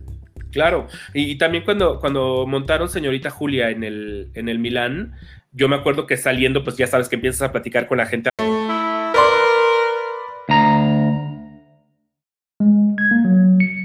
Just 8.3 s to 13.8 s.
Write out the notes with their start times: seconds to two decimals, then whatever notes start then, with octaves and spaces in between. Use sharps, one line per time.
8.39 A3
8.69 E4
9.14 A#4 B4 D5 C6
10.49 D2 A#5
12.60 G#3
12.98 G#6
13.11 A#3
13.25 F#3
13.60 C#7